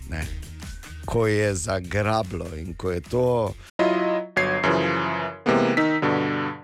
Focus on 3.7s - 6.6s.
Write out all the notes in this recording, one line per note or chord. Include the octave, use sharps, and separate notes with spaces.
F#3 E4 F4 D#5
G1 F#3 C#5 G#6 C7
F#2 C#3 E3 F3
C3 E3 G#3 A#3 B3
D#3 D#4 E6 B6
G2 B2 D3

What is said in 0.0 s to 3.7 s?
Ne. Ko je zagrablo in ko je to